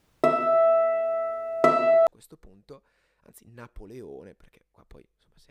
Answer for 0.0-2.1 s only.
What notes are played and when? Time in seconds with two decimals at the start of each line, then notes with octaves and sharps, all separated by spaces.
0.24 E5
1.64 E5